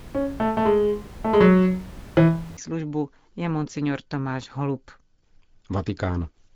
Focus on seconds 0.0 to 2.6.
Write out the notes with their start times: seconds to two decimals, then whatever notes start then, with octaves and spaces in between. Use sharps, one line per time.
0.15 C#4
0.40 A3
0.57 A3
0.65 G#3
1.24 A3
1.33 G#3
1.41 F#3
2.17 E3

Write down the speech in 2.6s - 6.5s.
službu je monsignor Tomáš Holub. Vatikán.